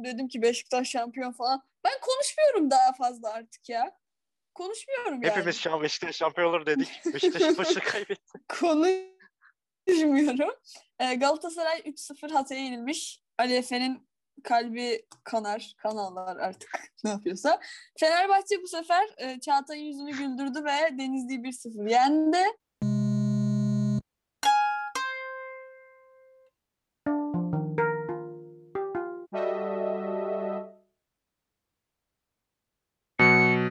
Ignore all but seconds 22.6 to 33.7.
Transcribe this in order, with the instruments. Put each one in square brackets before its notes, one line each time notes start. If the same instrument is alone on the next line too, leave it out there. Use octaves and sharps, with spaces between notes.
[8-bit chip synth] C3 G#3
[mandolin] G#5 F6
C5
[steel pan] D4
F3
D#3
A#4
F4
G4
F4
[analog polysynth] G3 F#4 A4 D#5 E5
[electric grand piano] B2 F#3 [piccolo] C#7